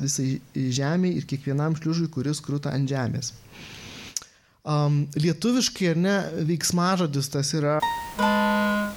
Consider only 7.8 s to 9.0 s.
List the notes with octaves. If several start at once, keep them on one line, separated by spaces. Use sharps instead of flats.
A#5
G#3 B4 A5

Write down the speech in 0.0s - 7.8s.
visai žemė ir kiekvienam šliužui, kuris krūta ant žemės. Um, lietuviškai ar ne veiksmažodis tas yra